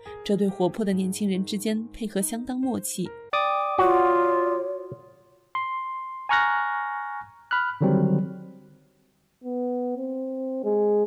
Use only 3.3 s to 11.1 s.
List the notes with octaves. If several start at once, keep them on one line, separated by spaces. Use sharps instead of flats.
D5 G5 D6 D#6
F4 F#4 C#5
C6
G#5 A#5 C#6 F6 F#6 A#6
B5 F6 F#6
D3 D#3 F#3 G3 C4
B3
C4
G#3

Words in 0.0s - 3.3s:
这对活泼的年轻人之间配合相当默契，